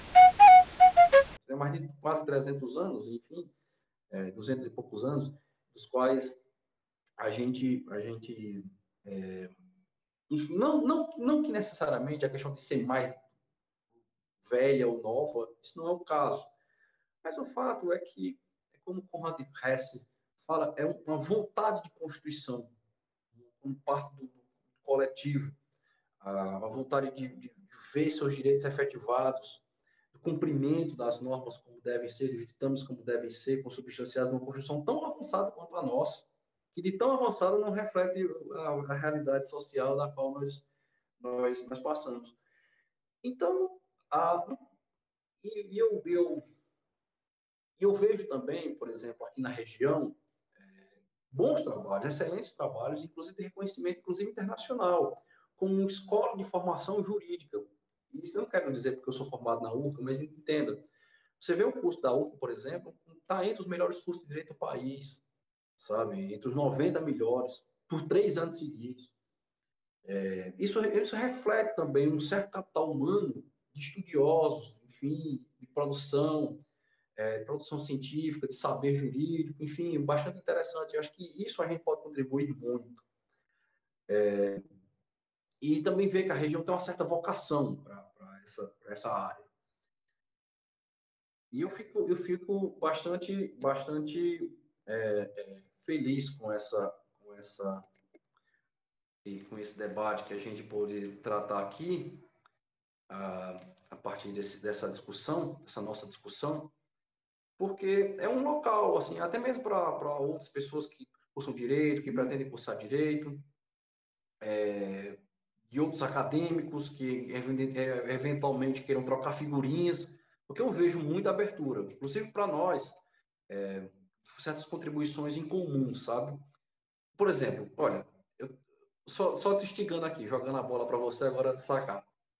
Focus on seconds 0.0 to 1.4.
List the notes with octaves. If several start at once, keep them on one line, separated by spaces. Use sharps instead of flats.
F#5
G#5
F#5
F#5
F5
C#5